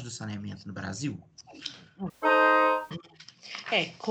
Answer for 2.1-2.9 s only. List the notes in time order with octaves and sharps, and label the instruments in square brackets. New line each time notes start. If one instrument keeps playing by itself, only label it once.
[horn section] D#4 A4 C5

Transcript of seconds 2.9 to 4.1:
É,